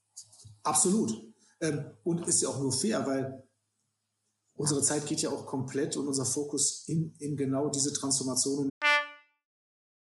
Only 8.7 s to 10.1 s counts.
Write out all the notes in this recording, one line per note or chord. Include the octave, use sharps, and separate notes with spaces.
D4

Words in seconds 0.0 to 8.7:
Absolut. Ähm, und ist ja auch nur fair, weil unsere Zeit geht ja auch komplett und unser Fokus in, in genau diese Transformation und